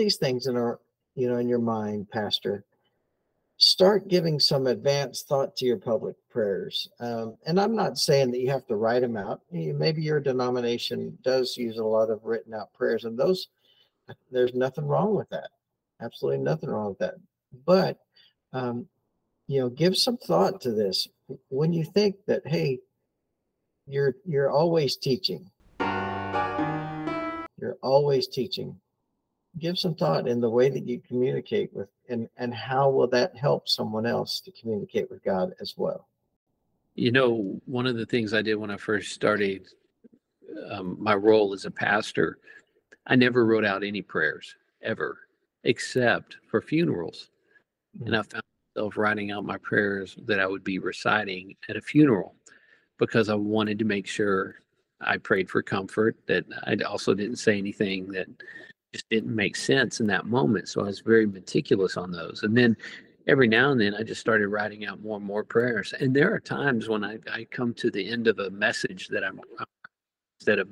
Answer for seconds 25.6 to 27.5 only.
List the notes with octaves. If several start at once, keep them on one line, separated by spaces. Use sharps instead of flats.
G2 F#4 A#4 A#5
F#4 A#4 D5 G#5
D#3
E4